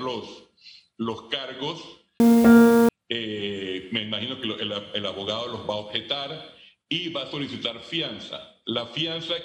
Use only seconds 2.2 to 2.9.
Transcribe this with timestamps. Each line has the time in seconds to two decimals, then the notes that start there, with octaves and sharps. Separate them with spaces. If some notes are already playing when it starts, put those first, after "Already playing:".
Already playing: A#3
2.44 A#3